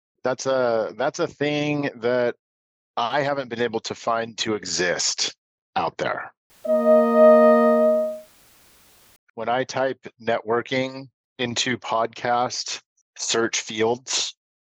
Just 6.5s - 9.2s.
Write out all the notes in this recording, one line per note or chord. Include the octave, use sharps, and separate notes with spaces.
A#3 D#5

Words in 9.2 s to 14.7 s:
When I type networking into podcast search fields,